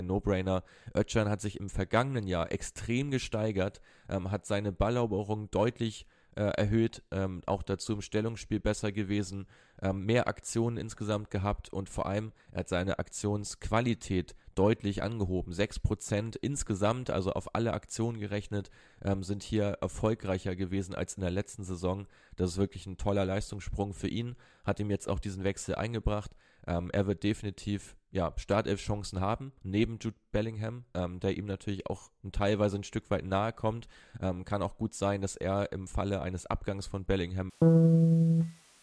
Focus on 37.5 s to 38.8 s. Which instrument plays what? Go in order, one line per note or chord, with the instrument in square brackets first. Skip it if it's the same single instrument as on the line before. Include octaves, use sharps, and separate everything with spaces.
[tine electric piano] E3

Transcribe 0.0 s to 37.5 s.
ein No-Brainer. Özcan hat sich im vergangenen Jahr extrem gesteigert, ähm, hat seine Balleroberung deutlich äh, erhöht, ähm, auch dazu im Stellungsspiel besser gewesen, ähm, mehr Aktionen insgesamt gehabt und vor allem er hat seine Aktionsqualität deutlich angehoben. Sechs Prozent insgesamt, also auf alle Aktionen gerechnet, ähm, sind hier erfolgreicher gewesen als in der letzten Saison. Das ist wirklich ein toller Leistungssprung für ihn, hat ihm jetzt auch diesen Wechsel eingebracht. Ähm, er wird definitiv ja, Startelf-Chancen haben, neben Jude Bellingham, ähm, der ihm natürlich auch teilweise ein Stück weit nahe kommt. Ähm, kann auch gut sein, dass er im Falle eines Abgangs von Bellingham